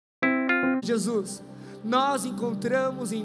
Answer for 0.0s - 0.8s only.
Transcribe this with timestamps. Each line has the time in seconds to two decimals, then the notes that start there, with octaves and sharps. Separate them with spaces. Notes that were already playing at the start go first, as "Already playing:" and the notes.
0.22 C4 E4
0.49 F4
0.63 C4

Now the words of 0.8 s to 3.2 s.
Jesus, nós encontramos em